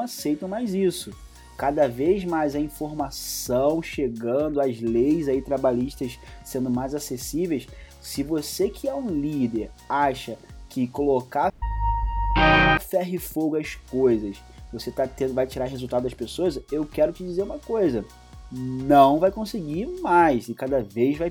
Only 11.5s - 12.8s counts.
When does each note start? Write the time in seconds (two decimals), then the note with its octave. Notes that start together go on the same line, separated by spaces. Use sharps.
11.62 G#1 A#5
12.03 G1
12.37 D#3 F#3 D#5 G5 B5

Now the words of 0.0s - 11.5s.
aceitam mais isso. Cada vez mais a informação chegando, as leis aí trabalhistas sendo mais acessíveis. Se você que é um líder acha que colocar